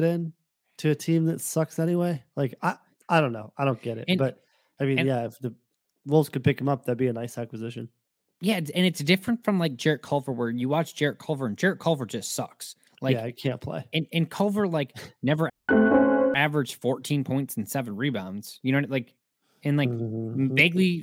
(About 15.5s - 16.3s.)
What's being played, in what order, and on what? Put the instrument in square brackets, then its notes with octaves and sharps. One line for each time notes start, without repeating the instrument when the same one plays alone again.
[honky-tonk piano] A3 C4 F#6
C#4 C5